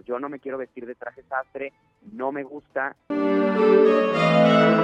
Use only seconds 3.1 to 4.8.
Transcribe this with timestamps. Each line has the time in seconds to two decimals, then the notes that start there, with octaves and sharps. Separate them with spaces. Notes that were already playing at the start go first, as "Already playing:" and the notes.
Already playing: G3 A#3 D4
3.56 G4 A4
3.86 C#5 D#5
4.15 E3 A3 C4 D#5 F5
4.44 E5 F#5